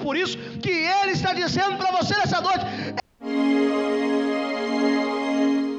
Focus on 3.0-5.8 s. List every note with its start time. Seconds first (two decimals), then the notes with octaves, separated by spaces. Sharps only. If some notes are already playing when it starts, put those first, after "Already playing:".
3.19 A#3 C#4 G#4 D#5 C6 C7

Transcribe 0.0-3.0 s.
por isso que Ele está dizendo para você nessa noite: